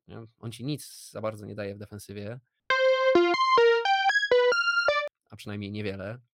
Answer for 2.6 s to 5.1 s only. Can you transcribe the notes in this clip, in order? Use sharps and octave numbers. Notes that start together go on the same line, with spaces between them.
C5
F4
C6
A#4
G5
G#6
B4
F6
D5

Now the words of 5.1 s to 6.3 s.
a przynajmniej niewiele.